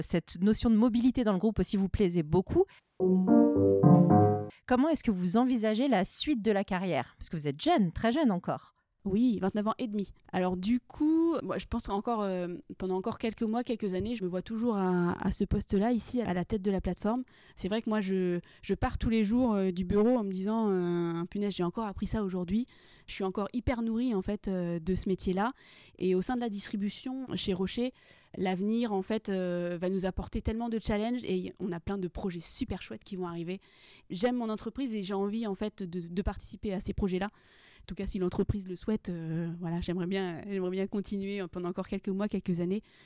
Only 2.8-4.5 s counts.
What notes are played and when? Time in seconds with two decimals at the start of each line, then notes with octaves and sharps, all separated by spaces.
3.00 F#3
3.27 A#3 D4
3.55 G2
3.83 D3 F3
4.10 G#2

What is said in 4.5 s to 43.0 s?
Comment est-ce que vous envisagez la suite de la carrière? Parce que vous êtes jeune, très jeune encore. Oui, 29 ans et demi. Alors du coup, moi, je pense encore euh, pendant encore quelques mois, quelques années, je me vois toujours à, ce poste-là, ici, à la tête de la plateforme. C'est vrai que moi, je, je pars tous les jours euh, du bureau en me disant, euh, punaise, j'ai encore appris ça aujourd'hui. Je suis encore hyper nourrie en fait de ce métier-là. Et au sein de la distribution, chez Rocher, l'avenir en fait va nous apporter tellement de challenges et on a plein de projets super chouettes qui vont arriver. J'aime mon entreprise et j'ai envie en fait de, participer à ces projets-là. En tout cas, si l'entreprise le souhaite, euh, voilà, j'aimerais bien, j'aimerais bien continuer pendant encore quelques mois, quelques années